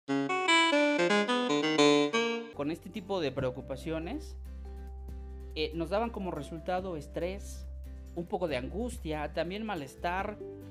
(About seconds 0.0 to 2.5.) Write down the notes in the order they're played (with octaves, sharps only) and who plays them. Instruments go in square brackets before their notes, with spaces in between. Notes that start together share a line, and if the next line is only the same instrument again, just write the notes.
[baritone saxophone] C#3
F#4
E4
D4
F3
G#3
B3
D3
D#3
D3
A#3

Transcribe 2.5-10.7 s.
con este tipo de preocupaciones eh, nos daban como resultado estrés, un poco de angustia, también malestar